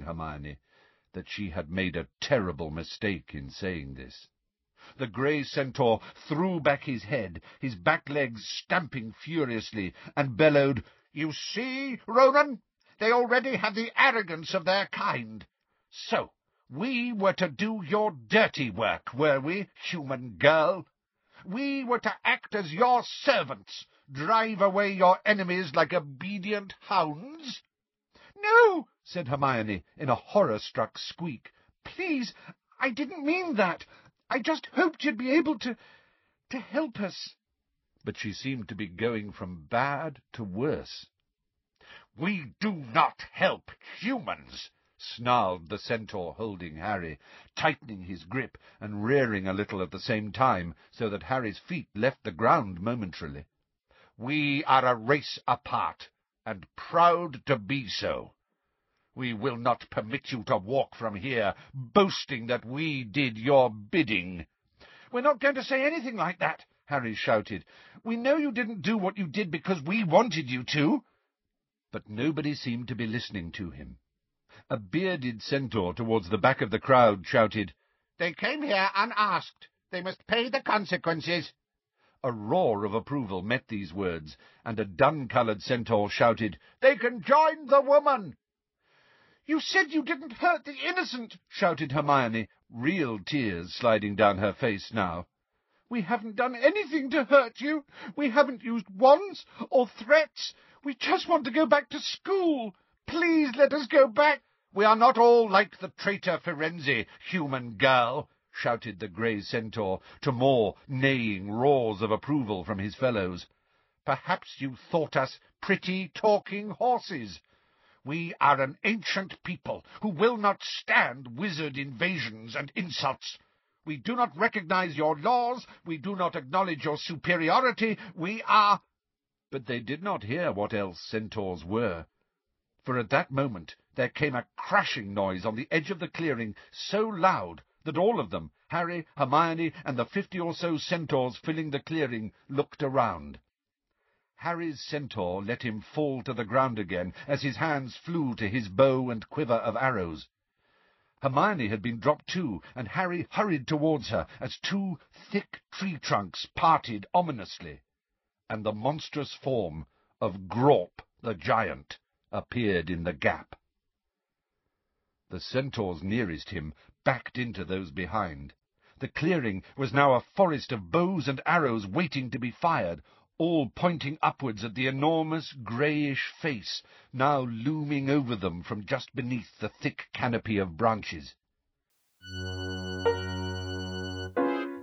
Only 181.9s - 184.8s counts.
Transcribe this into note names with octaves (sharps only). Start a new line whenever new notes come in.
F#2 F#6
A#4
C#4 E4 F4 G#4 B4 C5